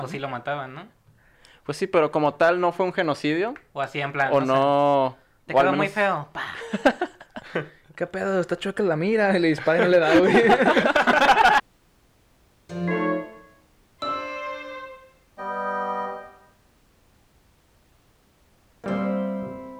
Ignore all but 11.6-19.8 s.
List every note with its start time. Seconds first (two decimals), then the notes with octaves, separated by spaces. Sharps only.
12.69 F3 A#4 D5
12.88 A3 D#4 C#5
14.02 D4 C5 E6
15.38 G3 B3 D#5 G5
18.84 G3 A#3 C4 E4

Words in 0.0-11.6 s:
pues sí ¿no? lo mataban, ¿no? pues sí, pero como tal no fue un genocidio. O así en plan. o no... Te o quedó muy feo. Pa. ¿Qué pedo? Está chueca la mira. Y le dispara y no le da, güey.